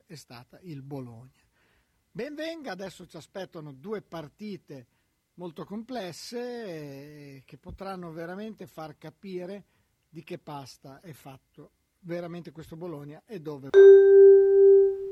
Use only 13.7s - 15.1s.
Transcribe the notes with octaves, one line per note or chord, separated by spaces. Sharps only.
G4